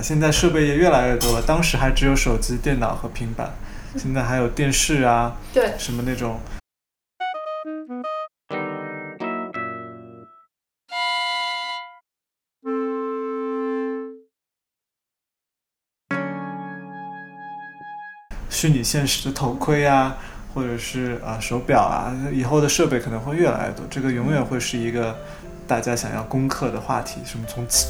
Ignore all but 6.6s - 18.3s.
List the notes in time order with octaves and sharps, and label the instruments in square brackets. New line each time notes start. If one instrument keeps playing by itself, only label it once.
[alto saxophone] F#5
D#5
D#5
D#4
B3
D#5
[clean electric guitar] D3 D#4 [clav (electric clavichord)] D#3 G3 B3
[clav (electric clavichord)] F#3 D#4 E4 [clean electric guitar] A#3 E5
[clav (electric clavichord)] F#2 A#2 [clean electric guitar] E5
[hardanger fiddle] F5 B5
[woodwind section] C4 A4
[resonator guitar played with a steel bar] D3 A#3 C#5 [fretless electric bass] F#3 [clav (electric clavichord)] C#4 [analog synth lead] G#5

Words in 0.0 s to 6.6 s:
现在设备也越来越多了，当时还只有手机、电脑和平板，现在还有电视啊，对，什么那种